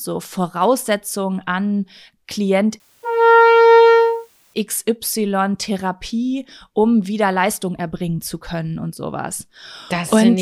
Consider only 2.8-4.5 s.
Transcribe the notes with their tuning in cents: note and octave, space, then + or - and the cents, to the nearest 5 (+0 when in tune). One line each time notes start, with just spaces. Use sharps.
A#4 -20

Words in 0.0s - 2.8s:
so Voraussetzungen an Klient